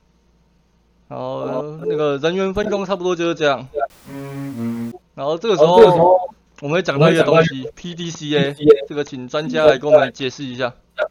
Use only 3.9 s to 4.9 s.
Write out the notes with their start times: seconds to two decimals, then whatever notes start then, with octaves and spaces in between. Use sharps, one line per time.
4.06 C#3
4.55 A#2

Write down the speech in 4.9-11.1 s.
然后这个时候 我们会讲到一个东西，PDCA，这个请专家来给我们解释一下。